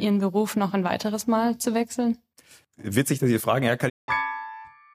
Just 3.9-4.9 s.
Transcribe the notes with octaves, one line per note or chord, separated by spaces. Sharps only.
A5 B5 D6 G#6 A6 C#7